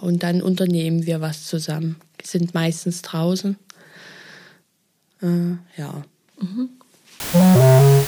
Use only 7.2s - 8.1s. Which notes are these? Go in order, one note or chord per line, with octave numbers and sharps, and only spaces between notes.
F3
F#3
B2
C3
C#3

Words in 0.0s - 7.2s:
und dann unternehmen wir was zusammen. Wir sind meistens draußen. Äh, ja. Mhm.